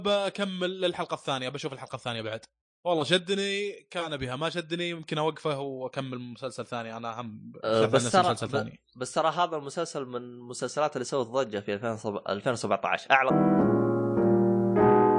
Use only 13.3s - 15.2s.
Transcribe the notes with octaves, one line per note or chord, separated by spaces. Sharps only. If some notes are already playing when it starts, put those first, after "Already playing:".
Already playing: D#3 G3 B3 E4
A#2 G#3 C#4
A#2 G3 A#3
B2 G#3 D#4 G#4